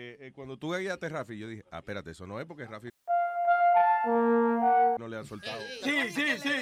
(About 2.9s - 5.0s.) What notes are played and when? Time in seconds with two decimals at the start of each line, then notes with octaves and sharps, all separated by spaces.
3.09 F5
3.46 F5
3.75 A5
4.06 A#3
4.62 F#5